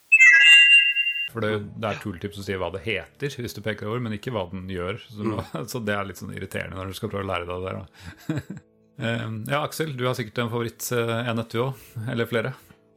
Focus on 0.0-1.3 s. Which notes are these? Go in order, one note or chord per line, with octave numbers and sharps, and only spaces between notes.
E7
C7
B6
G#6
F7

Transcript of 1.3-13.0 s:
For det, det er tooltips som sier hva det heter, hvis du peker over, men ikke hva den gjør. Så, må, så det er litt sånn irriterende når du skal prøve å lære deg det der. Ehm, ja, Aksel, du har sikkert en favorittenhet, du òg? Eller flere?